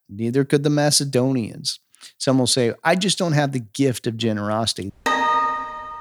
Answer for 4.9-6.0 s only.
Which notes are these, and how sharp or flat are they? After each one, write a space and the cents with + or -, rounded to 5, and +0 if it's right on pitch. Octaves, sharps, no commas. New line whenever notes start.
D#5 -20 A#5 +0